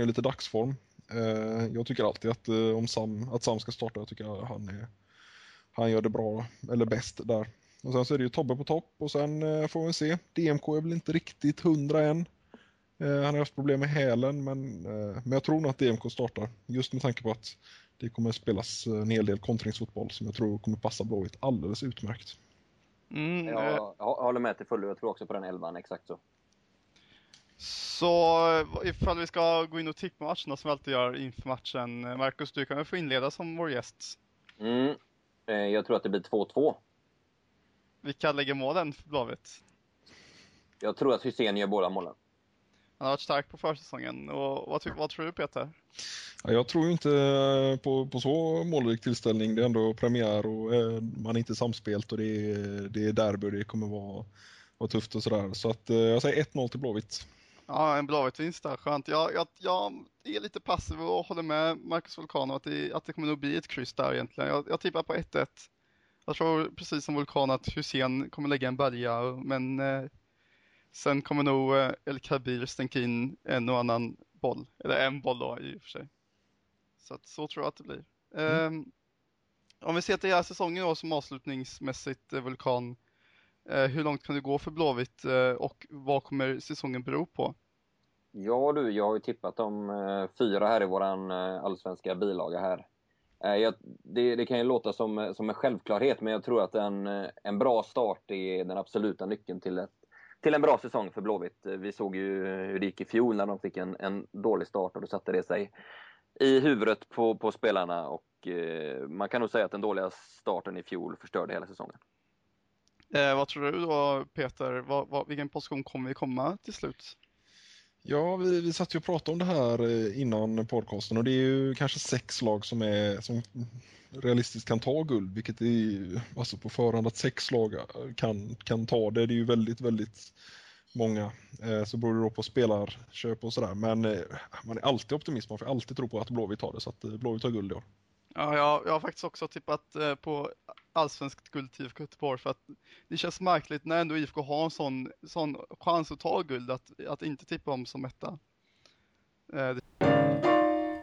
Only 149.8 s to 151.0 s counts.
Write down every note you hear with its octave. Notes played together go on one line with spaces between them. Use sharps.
G#1 C#3 D5 F5
D#4 F4 D5 F5 C6 C#6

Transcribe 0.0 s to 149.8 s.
är lite dagsform. Eh, jag tycker alltid att, eh, om Sam, att Sam ska starta, jag tycker han, är, han gör det bra, eller bäst där. Och sen så är det ju Tobbe på topp och sen eh, får vi se. DMK är väl inte riktigt hundra än. Han har haft problem med hälen men, men jag tror nog att DMK startar just med tanke på att det kommer spelas en hel del kontringsfotboll som jag tror kommer passa Blåvitt alldeles utmärkt. Mm, jag, jag håller med till fullo. Jag tror också på den elvan, exakt så. Så ifall vi ska gå in och tippa matcherna som vi alltid gör inför matchen. Marcus, du kan väl få inleda som vår gäst? Mm, eh, jag tror att det blir 2-2. Vilka lägger målen för Blåvitt? Jag tror att Hussein gör båda målen. Han har varit stark på försäsongen. Och vad, vad tror du Peter? Ja, jag tror inte på, på så målrik tillställning. Det är ändå premiär och eh, man är inte samspelt och det är, det är derby det kommer vara, vara tufft och sådär. Så att, eh, jag säger 1-0 till Blåvitt. Ja, en Blåvitt-vinst där, skönt. Jag, jag, jag är lite passiv och håller med Marcus Vulcano att det, att det kommer nog bli ett kryss där egentligen. Jag, jag tippar på 1-1. Jag tror precis som Vulkan att Hussein kommer lägga en bärga, men eh, sen kommer nog eh, El Kabir stänka in en och annan boll. Eller en boll då i och för sig. Så att så tror jag att det blir. Mm. Um, om vi ser till hela säsongen då som avslutningsmässigt eh, Vulkan. Eh, hur långt kan du gå för Blåvitt eh, och vad kommer säsongen bero på? Ja du, jag har ju tippat om eh, fyra här i våran eh, allsvenska bilaga här. Eh, jag, det, det, kan ju låta som, som en självklarhet, men jag tror att en, en bra start är den absoluta nyckeln till, ett, till en bra säsong för Blåvitt. Vi såg ju hur det gick i fjol när de fick en, en dålig start och då satte det sig i huvudet på, på spelarna och eh, man kan nog säga att den dåliga starten i fjol förstörde hela säsongen. Eh, vad tror du då Peter? Vad, vad, vilken position kommer vi komma till slut? Ja, vi, vi satt ju och pratade om det här eh, innan podcasten och det är ju kanske sex lag som, är, som realistiskt kan ta guld, vilket är alltså på förhand att sex lag eh, kan, kan ta det. Det är ju väldigt, väldigt många. Eh, så beror det då på spelarköp och sådär. Men man är alltid optimist, man får alltid tro på att Blåvitt tar det. Så att Blåvitt tar guld i år. Ja, jag, jag har faktiskt också tippat på allsvenskt guld till IFK Göteborg för att det känns märkligt när ändå IFK har en sån, sån chans att ta guld att, att inte tippa om som etta. Det